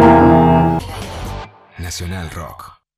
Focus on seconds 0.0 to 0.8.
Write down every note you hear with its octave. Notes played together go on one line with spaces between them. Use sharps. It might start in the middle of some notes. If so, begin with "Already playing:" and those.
Already playing: E2 C3 E3 A#3
E2 C3 E3
E3